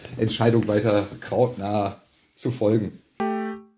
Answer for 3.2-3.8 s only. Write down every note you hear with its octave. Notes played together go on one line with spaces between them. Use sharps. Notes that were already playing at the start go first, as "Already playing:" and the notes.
Already playing: A3 G4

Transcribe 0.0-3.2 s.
Entscheidung, weiter krautnah zu folgen.